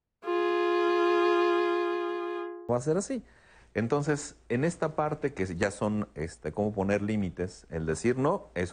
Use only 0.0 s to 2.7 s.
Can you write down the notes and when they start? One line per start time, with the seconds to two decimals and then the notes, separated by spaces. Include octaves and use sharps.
0.25 F4 G#4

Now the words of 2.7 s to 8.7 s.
va a ser así. Entonces, en esta parte que ya son este, cómo poner límites, el decir no es